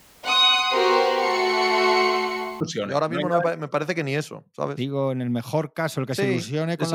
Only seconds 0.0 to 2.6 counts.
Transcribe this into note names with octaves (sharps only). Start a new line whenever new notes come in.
F#5 C6 D#6
B3 F#4 G4 A#4 C5 C6
A3 F#4 C6 C#7